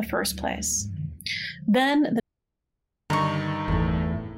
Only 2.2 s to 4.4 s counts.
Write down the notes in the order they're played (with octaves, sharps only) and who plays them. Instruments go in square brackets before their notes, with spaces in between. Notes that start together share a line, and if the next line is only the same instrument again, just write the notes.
[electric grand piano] G2 D#3 D#4 [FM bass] D3 [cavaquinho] A#5 C#6
[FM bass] G1 [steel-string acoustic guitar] E2 A2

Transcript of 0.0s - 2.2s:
first place. Then the